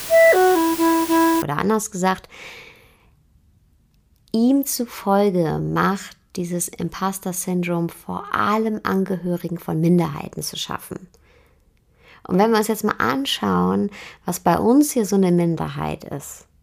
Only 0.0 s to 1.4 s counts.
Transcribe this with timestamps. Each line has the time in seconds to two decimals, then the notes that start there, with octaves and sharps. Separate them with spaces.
0.10 E5
0.32 F#4
0.55 E4
0.77 E4
1.07 E4